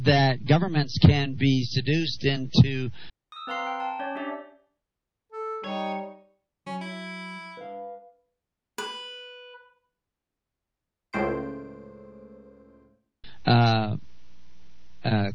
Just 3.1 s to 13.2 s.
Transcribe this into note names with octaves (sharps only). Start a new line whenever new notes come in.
D#6 E6
C4 B4 F5 A#5 C6 C7
G5
A5
C#4 C#5 D5
C#4 D4 G4 D5 E5
A4
G3 D#4 C#5
F#3 C#4
E4
B4 F5
B4
C#2 A2 C5 D7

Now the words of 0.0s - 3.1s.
that governments can be seduced into